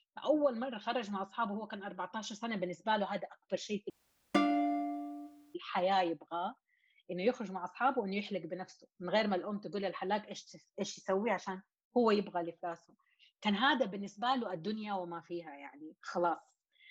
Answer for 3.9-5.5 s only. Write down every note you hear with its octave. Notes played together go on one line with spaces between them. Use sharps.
D4 F5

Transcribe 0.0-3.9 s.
اول مرة خرج مع أصحابه هو كان 14 سنة بالنسبة له هذا أكبر شيء في